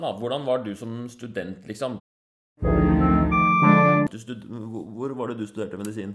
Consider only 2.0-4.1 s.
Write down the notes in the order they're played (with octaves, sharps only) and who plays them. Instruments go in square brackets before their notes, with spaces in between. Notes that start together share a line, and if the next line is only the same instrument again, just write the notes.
[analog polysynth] A1 D2 [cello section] D#3 F3 A3 [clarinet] G#4
[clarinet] C4
D6
[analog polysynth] D3 [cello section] F3 G#3 D4